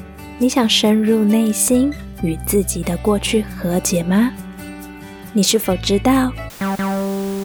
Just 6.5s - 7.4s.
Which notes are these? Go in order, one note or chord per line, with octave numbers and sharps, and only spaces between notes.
G3
G3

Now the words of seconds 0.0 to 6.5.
你想深入内心，与自己的过去和解吗？你是否知道，